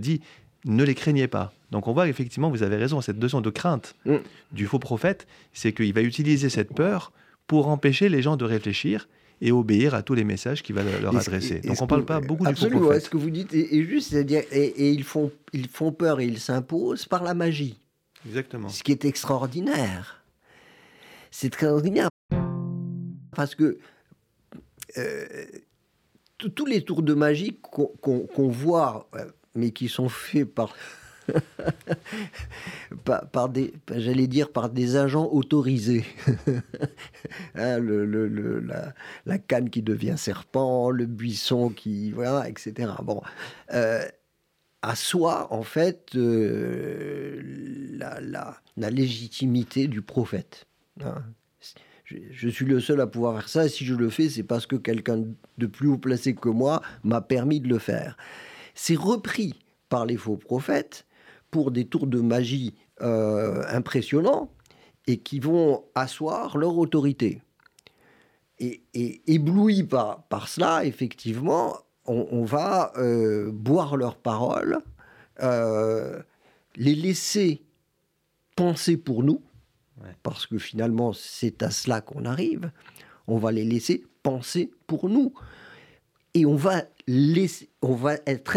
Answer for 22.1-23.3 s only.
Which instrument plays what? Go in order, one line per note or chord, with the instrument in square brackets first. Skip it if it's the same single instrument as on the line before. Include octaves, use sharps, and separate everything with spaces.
[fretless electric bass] C3 F3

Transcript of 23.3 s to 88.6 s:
parce que euh, tous les tours de magie qu'on voit, euh, mais qui sont faits par par, des, j'allais dire par des agents autorisés. Hein, le, la, canne qui devient serpent, le buisson qui, voilà, etc. Bon, euh, à soi, en fait, euh, la, la, légitimité du prophète. Hein. Je, je, suis le seul à pouvoir faire ça. Si je le fais, c'est parce que quelqu'un de plus haut placé que moi m'a permis de le faire. C'est repris par les faux prophètes pour des tours de magie euh, impressionnants et qui vont asseoir leur autorité. Et, ébloui par, par cela, effectivement, on, va euh, boire leurs paroles, euh, les laisser penser pour nous, parce que finalement c'est à cela qu'on arrive, on va les laisser penser pour nous. Et on va, on va être